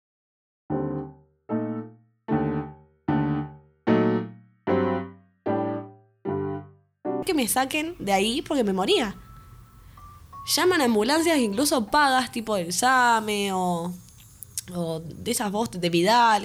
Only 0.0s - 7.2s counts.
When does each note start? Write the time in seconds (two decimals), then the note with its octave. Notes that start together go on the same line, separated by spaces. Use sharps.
0.70 D#2 D3 G3 C4
1.49 A#2 A3 D#4 A4
2.28 D#2 D3 A3
3.08 D#2 D3 A3
3.87 A#2 F#3 A3 D#4
4.67 G2 F#3 C4
5.46 A2 G3 D4 G4
6.25 G2 D3 G3
7.05 C3 G3 D4 F#4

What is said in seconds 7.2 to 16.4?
que me saquen de ahí porque me moría. Llaman a ambulancias incluso pagas, tipo del SAME o, o de esas voz de Vidal,